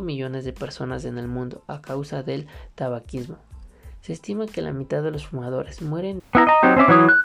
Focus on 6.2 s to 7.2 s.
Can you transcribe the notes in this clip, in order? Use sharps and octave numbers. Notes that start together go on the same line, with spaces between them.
B3 E4 A#5
D#5 A#5
F#3 C4 D#4 G4
C4 C#4 E5 D6
E3 F#3 E4 C#5 D#6
F#6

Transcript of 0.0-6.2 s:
millones de personas en el mundo a causa del tabaquismo, se estima que la mitad de los fumadores mueren